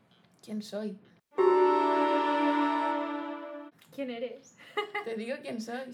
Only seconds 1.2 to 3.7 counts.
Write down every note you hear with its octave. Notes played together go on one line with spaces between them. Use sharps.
D4 E4 F#4 G4 A4 A#5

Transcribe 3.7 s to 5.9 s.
¿Quién eres? Te digo quién soy.